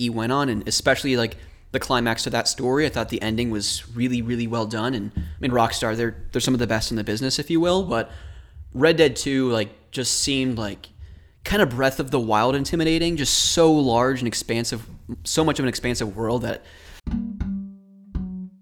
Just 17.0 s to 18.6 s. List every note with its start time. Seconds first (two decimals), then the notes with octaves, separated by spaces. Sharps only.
17.07 G3 A#3
17.40 G3
18.15 F#3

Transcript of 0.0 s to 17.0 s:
he went on, and especially like the climax to that story. I thought the ending was really, really well done. And I mean, Rockstar, they're they're some of the best in the business, if you will. But Red Dead Two, like, just seemed like kind of Breath of the Wild intimidating, just so large and expansive, so much of an expansive world that